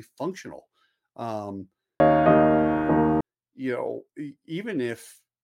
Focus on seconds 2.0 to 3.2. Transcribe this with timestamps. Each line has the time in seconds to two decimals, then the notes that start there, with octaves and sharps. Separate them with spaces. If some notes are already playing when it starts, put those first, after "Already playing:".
Already playing: D#2 D#3 A#3 D#4 C#5 D#5 F5
2.26 D#2 D#3 A#3 D#4 D#5
2.89 D#2 D#3 A#3 D#4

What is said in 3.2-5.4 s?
you know, even if